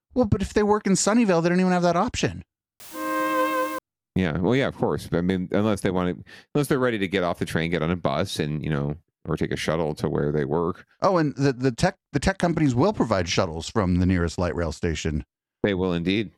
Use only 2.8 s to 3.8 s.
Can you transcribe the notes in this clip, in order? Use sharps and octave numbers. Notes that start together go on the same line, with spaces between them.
D#4 C5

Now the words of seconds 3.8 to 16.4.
Yeah, well, yeah, of course. But I mean, unless they want to, unless they're ready to get off the train, get on a bus, and you know, or take a shuttle to where they work, Oh, and the, the tech the tech companies will provide shuttles from the nearest light rail station. they will indeed.